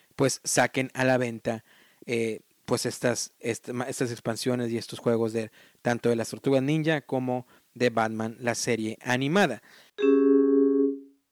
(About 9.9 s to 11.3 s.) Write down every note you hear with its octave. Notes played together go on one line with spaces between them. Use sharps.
C#4 G4 G#4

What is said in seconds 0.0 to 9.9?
pues saquen a la venta eh, pues estas, estas expansiones y estos juegos de tanto de las tortugas ninja como de Batman, la serie animada.